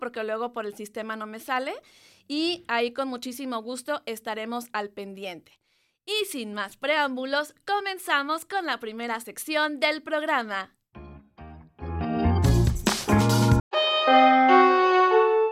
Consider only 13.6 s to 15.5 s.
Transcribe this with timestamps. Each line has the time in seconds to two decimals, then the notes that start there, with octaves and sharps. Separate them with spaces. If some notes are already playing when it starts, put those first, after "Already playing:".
13.73 D#5
14.07 C4
14.49 F#4
15.11 A4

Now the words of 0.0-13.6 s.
porque luego por el sistema no me sale. Y ahí con muchísimo gusto estaremos al pendiente. Y sin más preámbulos, comenzamos con la primera sección del programa.